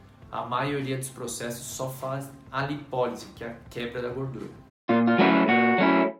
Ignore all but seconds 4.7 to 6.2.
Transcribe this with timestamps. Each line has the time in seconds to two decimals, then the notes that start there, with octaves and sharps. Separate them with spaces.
4.89 A#2 F4
5.07 F4
5.18 F#3 A3 C#4 E4 F#4
5.48 A#2 F#4
5.78 F#3 A3 C#4 E4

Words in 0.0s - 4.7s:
A maioria dos processos só faz a lipólise, que é a quebra da gordura.